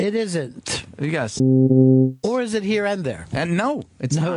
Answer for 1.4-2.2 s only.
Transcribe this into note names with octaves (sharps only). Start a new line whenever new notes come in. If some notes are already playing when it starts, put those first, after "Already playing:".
Already playing: C3
C3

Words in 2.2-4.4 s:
Or is it here and there? And no, it's no, not.